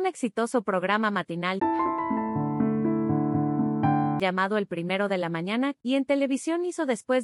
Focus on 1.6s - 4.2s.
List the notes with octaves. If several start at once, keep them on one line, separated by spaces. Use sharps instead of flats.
E4 A5
C6
E4
B5
A3
A5
D3
A3
E4
D3
D3
A3
D3 G5